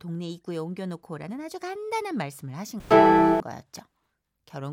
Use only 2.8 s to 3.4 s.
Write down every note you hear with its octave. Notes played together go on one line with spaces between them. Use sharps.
E3 G3 E4 A4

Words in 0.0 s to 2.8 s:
동네 입구에 옮겨놓고 오라는 아주 간단한 말씀을 하신